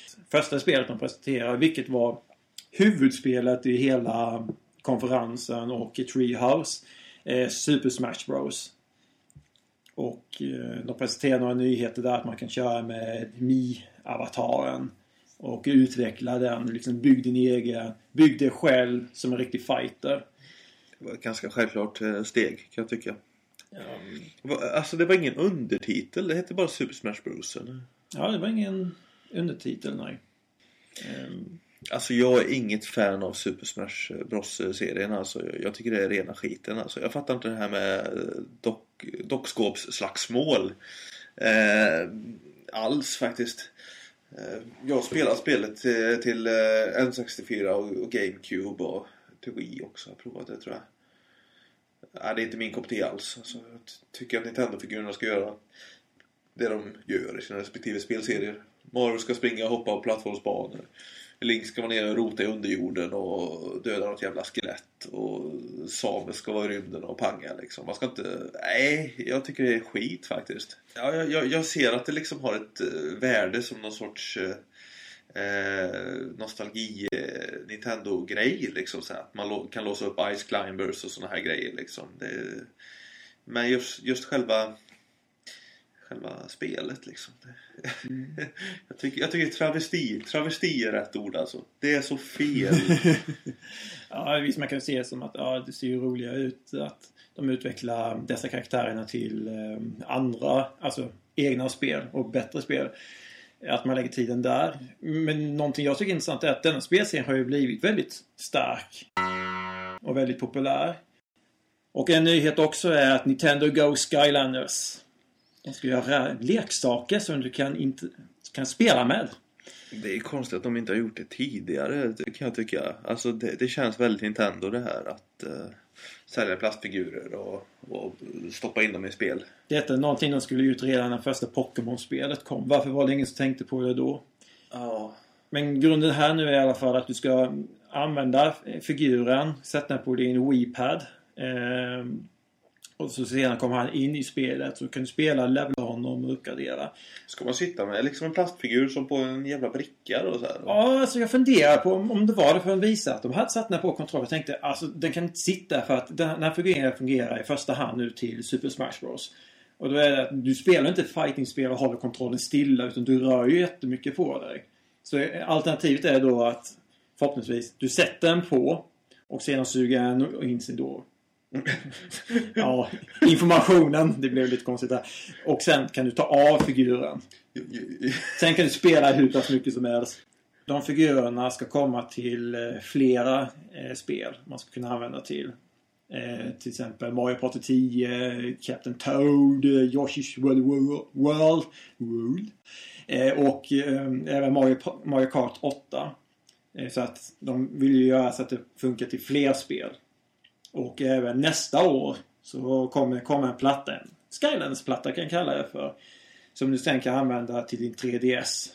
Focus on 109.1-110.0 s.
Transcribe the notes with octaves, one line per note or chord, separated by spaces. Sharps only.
F#2 A#5 E6 B6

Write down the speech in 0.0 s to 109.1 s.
Första spelet de presenterade, vilket var huvudspelet i hela konferensen och i Treehouse. Eh, Super Smash Bros. Och eh, de presenterade några nyheter där att man kan köra med Mi-avataren. Och utveckla den, liksom bygg din egen. Bygg dig själv som en riktig fighter. Det var ett ganska självklart eh, steg kan jag tycka. Va- Alltså det var ingen undertitel, det hette bara Super Smash Bros. eller? Ja, det var ingen undertitel, nej. Ehm, Alltså jag är inget fan av Super Smash Bros-serien alltså. Jag tycker det är rena skiten alltså. Jag fattar inte det här med eh, dock, dockskåpsslagsmål. Eh, alls faktiskt. Eh, jag spelar spelet eh, till, eh, till N64 och, och GameCube och till Wii också. Jag har provat det tror jag. Nej, det är inte min kopp te alls. Alltså, jag tycker att Nintendo-figurerna ska göra det de gör i sina respektive spelserier. Mario ska springa och hoppa på plattformsbanor. Link ska vara nere och rota i underjorden och döda något jävla skelett. Och Samus ska vara i rymden och panga liksom. Man ska inte... Nej, jag tycker det är skit faktiskt. Ja, jag, jag, ser att det liksom har ett eh, värde som någon sorts eh, eh, nostalgi eh, Nintendo-grej liksom. Så att man kan låsa upp Ice Climbers och såna här grejer liksom. Det, men just, just själva själva spelet liksom. jag, tycker, jag tycker travesti, travesti är rätt ord alltså. Det är så fel. ja, visst man kan se det som att ja, det ser ju roligare ut att de utvecklar dessa karaktärerna till ehm, andra, alltså egna spel och bättre spel. Att man lägger tiden där. Men någonting jag tycker är intressant är att denna spelserien har ju blivit väldigt stark